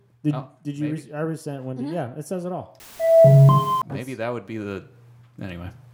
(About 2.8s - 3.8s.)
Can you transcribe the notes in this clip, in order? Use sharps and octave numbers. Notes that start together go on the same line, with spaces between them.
E5
C#3
C6